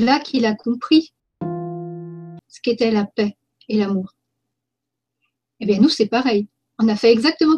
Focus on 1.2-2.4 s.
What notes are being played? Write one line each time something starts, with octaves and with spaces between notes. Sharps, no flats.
E3 F4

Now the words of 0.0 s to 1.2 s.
là qu'il a compris